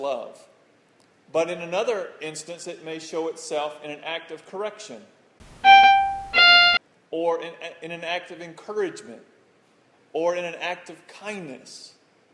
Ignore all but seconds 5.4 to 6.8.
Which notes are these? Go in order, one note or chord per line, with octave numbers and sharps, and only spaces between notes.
G5
F5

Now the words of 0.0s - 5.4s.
love. But in another instance, it may show itself in an act of correction,